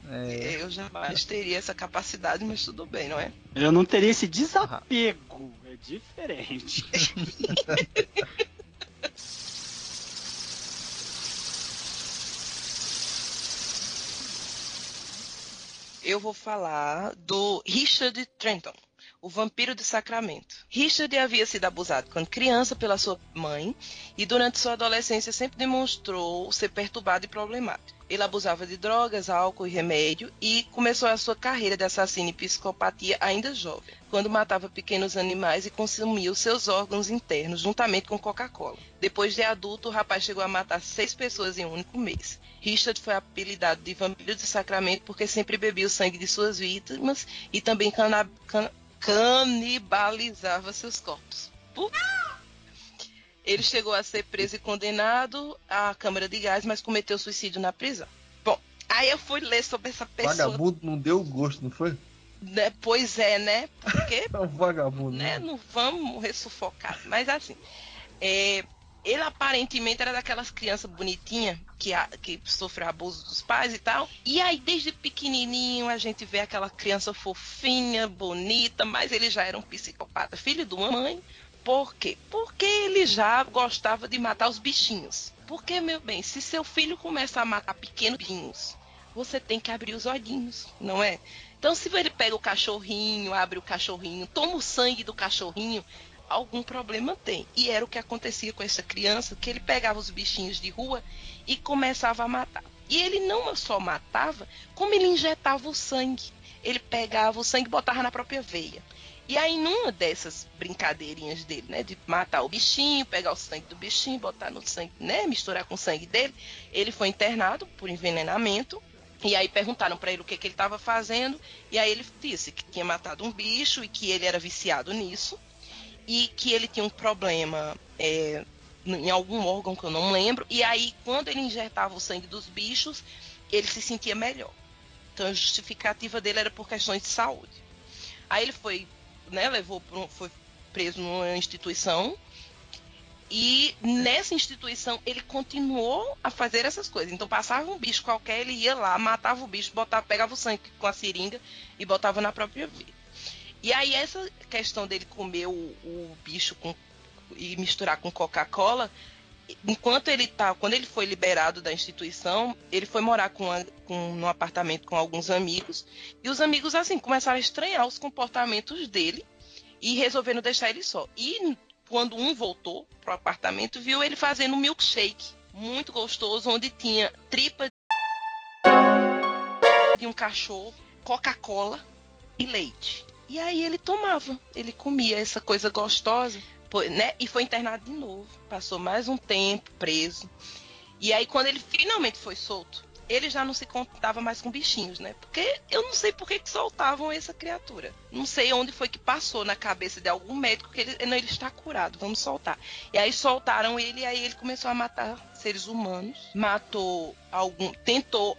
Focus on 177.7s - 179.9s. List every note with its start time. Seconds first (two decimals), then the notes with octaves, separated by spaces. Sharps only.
177.91 A5
178.64 G#3 C4 F#4 C#5 F#5
179.23 C#6
179.62 A#4 C#5 D5 F5 A#5 B5